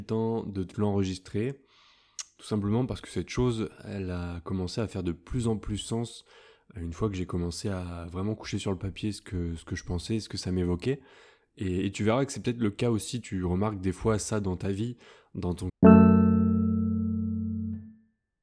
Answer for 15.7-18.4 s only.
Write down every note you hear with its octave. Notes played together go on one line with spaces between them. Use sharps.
F#2 A3 E6